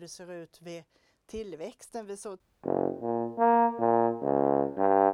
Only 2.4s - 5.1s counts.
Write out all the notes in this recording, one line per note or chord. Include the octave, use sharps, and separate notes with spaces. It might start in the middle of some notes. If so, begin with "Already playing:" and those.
F#1
A#2
A#3
A#2
C#2
G2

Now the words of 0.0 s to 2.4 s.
det ser ut vid tillväxten. Vi såg